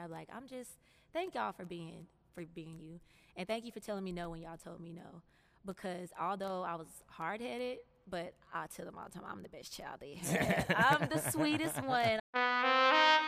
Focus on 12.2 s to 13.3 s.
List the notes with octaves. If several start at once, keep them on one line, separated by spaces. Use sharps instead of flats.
B3
C4
D#4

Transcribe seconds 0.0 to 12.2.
I'm like, I'm just, thank y'all for being, for being you. And thank you for telling me no when y'all told me no. Because although I was hard headed, but I tell them all the time, I'm the best child they had. I'm the sweetest one.